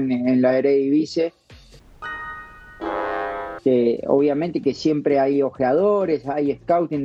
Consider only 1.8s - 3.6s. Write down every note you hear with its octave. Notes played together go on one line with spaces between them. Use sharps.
D#6 F#6 A#6
G2 E4 G#4 C5